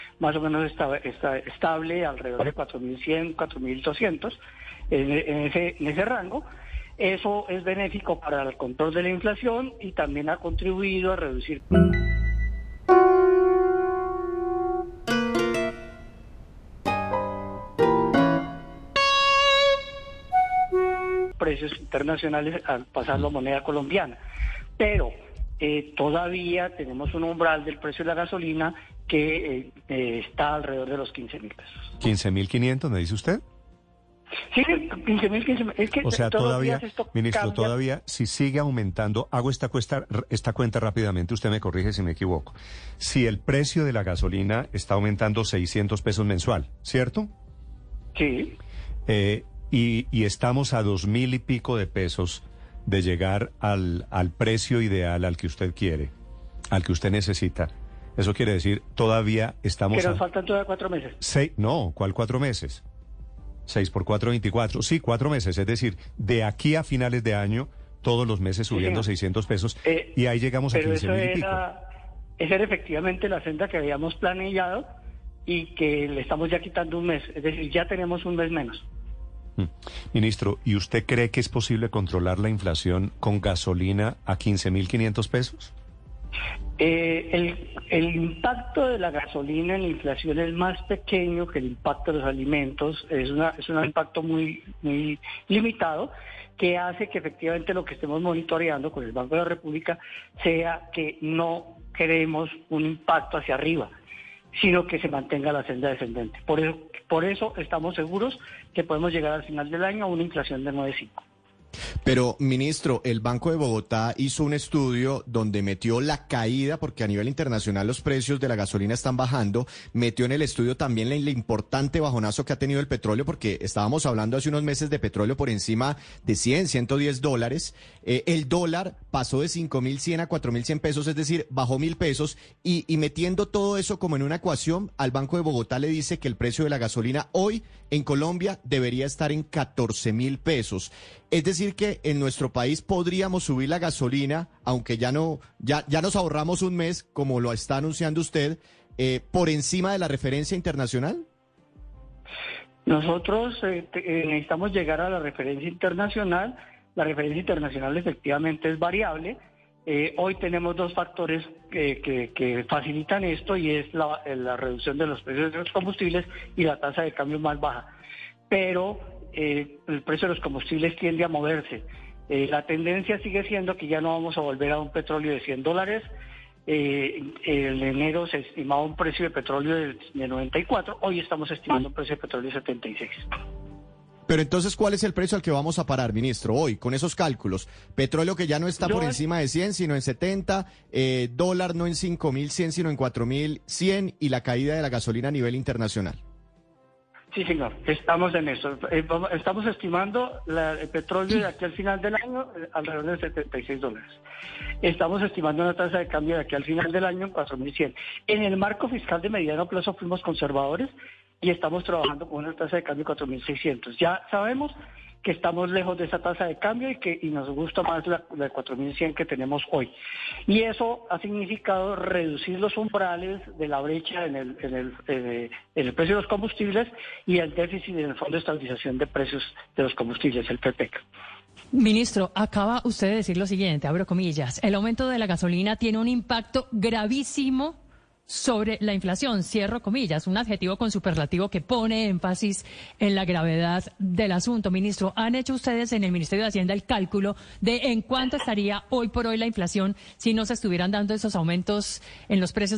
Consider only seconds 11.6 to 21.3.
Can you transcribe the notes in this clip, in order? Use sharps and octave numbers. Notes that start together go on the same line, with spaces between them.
E2 F3 G3 E5 F#6
A1 B6
F4 F#4
A#3 B4
F4 A#4
E5
G2 D#5 G#5
C5 B5
A#2 E3 G4 A#4 B4
E3 C#4 F5 F#6
C#5
F#5
F#4